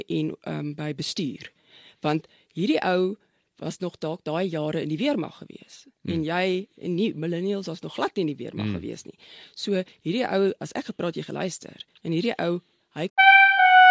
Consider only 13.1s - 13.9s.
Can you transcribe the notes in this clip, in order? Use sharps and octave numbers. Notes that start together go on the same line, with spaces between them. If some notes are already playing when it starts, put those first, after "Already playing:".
G5
F#5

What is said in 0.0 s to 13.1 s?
en ehm um, by bestuur. Want hierdie ou was nog dalk daai jare in die weermag gewees. Hmm. En jy en nie millennials was nog glad nie in die weermag hmm. gewees nie. So hierdie ou as ek gepraat jy geluister en hierdie ou hy